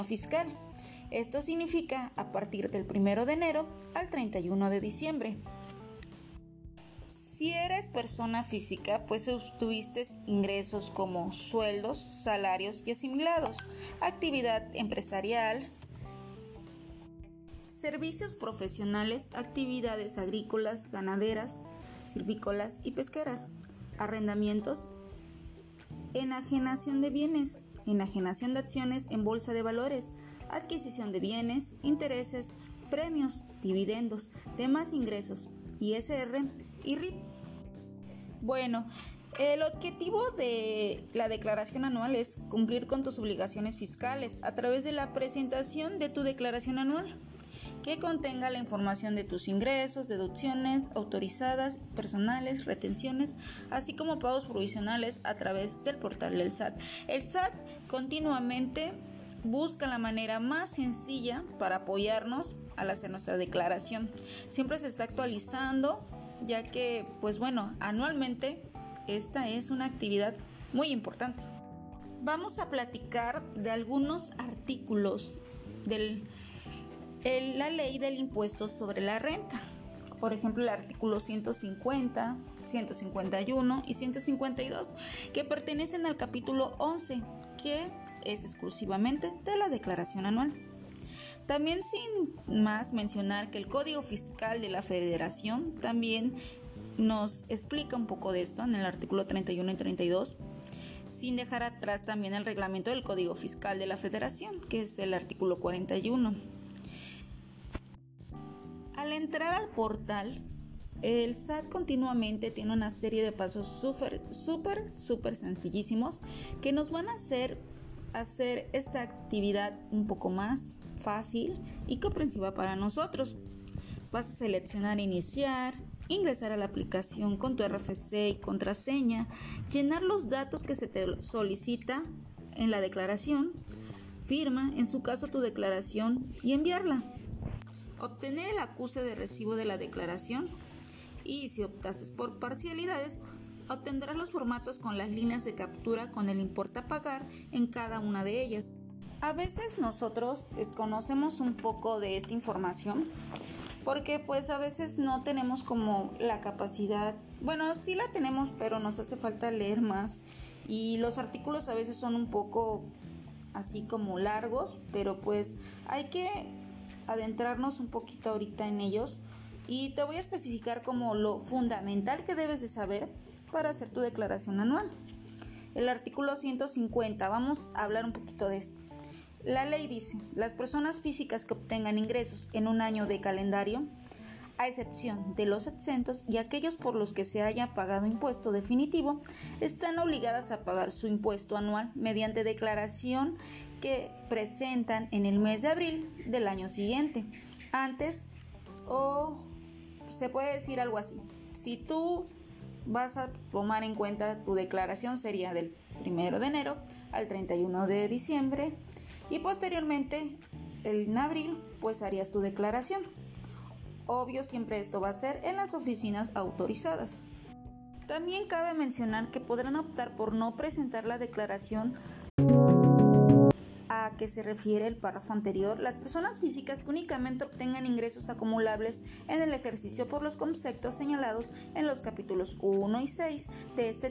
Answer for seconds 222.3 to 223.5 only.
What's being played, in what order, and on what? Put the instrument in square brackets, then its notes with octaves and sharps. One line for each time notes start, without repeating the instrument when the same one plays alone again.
[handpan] C#3 C#4
C#3 B3
F3 B3
C#3
G#3
C#3
B2 C#4